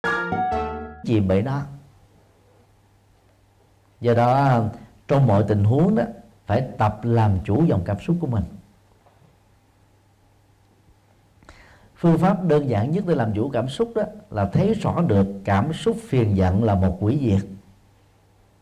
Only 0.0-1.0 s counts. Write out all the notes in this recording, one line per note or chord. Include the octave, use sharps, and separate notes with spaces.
F3 A#4 D6 F6 G#6
F#5
D#2 A3 E5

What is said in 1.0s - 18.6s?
chìm bởi nó. Do đó, trong mọi tình huống đó, phải tập làm chủ dòng cảm xúc của mình. Phương pháp đơn giản nhất để làm chủ cảm xúc đó là thấy rõ được cảm xúc phiền giận là một quỷ diệt.